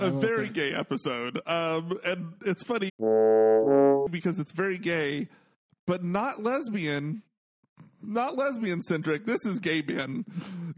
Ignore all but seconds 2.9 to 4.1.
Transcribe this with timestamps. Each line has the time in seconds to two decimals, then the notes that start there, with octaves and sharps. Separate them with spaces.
3.02 A2
3.65 C#3